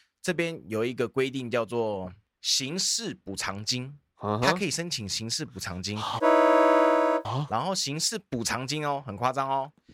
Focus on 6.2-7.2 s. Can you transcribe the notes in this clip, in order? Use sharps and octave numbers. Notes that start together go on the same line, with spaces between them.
D#4 E4 B4 C#5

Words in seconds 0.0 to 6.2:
这边有一个规定叫做刑事补偿金，他可以申请刑事补偿金，